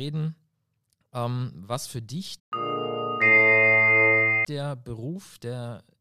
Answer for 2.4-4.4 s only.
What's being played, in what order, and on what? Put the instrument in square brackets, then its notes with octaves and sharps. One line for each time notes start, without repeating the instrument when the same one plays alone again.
[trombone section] A#2 D3 G#3 [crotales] D#6
[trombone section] A2 [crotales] A#6 C7 D#7